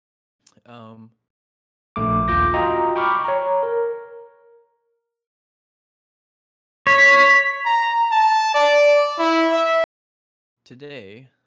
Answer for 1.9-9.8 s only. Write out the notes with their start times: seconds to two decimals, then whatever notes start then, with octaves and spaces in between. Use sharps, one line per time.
1.96 A#1 A3 D6
2.28 D#2 F4 D6 G6 A#6
2.54 F4 F#4 D#5 G5 A#5
2.96 G5 B5 C#6 D6 F6
3.24 C#5 A#5
3.63 A#4
6.87 C#5 B6
7.66 A#5
8.12 A5
8.54 D5
9.19 E4
9.52 E5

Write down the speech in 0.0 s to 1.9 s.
um,